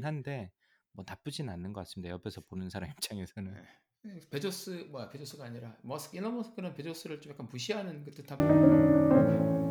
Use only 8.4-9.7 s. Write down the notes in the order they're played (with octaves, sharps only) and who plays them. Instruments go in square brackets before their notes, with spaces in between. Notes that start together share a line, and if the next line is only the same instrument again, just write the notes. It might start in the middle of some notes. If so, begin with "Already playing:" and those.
Already playing: [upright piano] F#2 D#3 D4
D#4
C#4
D4
D4
C4
A2 E3 C#4